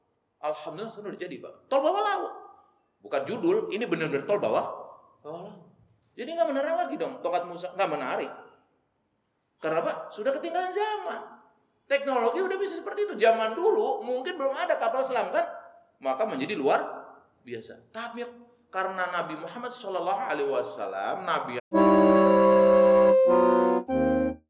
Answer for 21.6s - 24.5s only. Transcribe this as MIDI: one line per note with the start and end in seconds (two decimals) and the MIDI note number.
21.74 23.10 55
21.74 22.12 63
21.74 23.10 64
21.74 23.10 73
22.26 23.76 72
23.28 23.78 54
23.28 23.78 59
23.28 23.78 65
23.89 24.29 39
23.89 24.28 60
23.89 24.29 79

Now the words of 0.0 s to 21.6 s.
Alhamdulillah sekarang udah jadi pak. Tol bawah laut. Bukan judul, ini benar-benar tol bawah bawah laut. Jadi nggak menarik lagi dong tongkat Musa, nggak menarik. Karena apa? Sudah ketinggalan zaman. Teknologi udah bisa seperti itu. Zaman dulu mungkin belum ada kapal selam kan, maka menjadi luar biasa. Tapi karena Nabi Muhammad Shallallahu Alaihi Wasallam Nabi